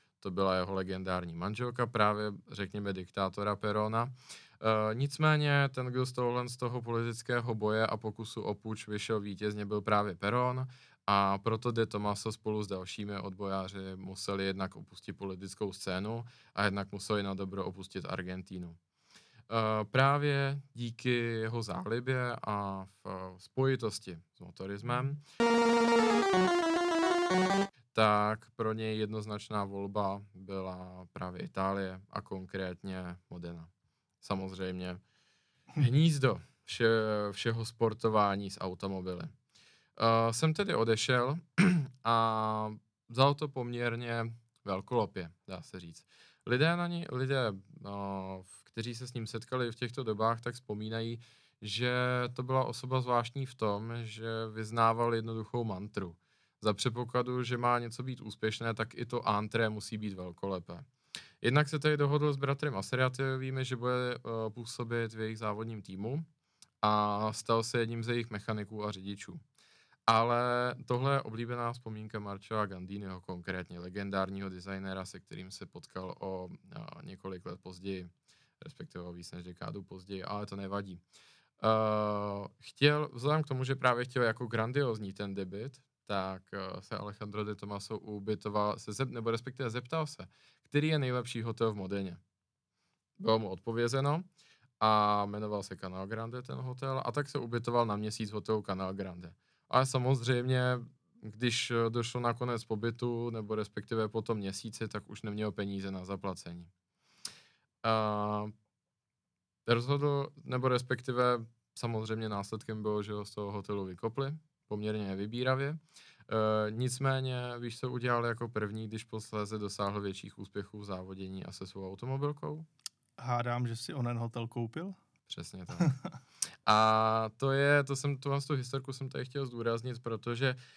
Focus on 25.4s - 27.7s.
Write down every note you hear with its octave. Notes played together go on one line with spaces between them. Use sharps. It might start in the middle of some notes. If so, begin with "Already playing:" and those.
Already playing: A#3 A#4
A#4
A4
G#4
G4
F#3 F#4
F4
E4
F4
E4
F#4
F4
F#3 F#4
G3 G4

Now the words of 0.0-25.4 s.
To byla jeho legendární manželka, právě řekněme diktátora Perona. E, nicméně ten, kdo tohohle z toho politického boje a pokusu o puč vyšel vítězně, byl právě Peron a proto De Tomaso spolu s dalšími odbojáři museli jednak opustit politickou scénu a jednak museli na dobro opustit Argentínu. E, právě díky jeho zálibě a v spojitosti s motorismem,